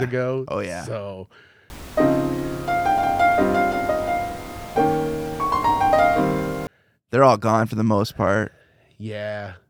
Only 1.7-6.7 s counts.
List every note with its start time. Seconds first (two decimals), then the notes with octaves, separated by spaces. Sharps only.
1.97 C#3 F3 C4 D#4 D#5
2.68 F5
2.85 G5
2.98 F5
3.03 G5
3.19 F5
3.38 G2 G3 C4 F4 D#5
3.54 F5
3.72 F5
3.89 D#5
4.07 F5
4.76 D#3 A#3 C#4 G5
5.40 C#6
5.52 C6
5.64 A#5
5.80 G5
5.93 D#5
5.98 F5
6.16 D#3 G3 C4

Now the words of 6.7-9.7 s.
They're all gone for the most part. Yeah,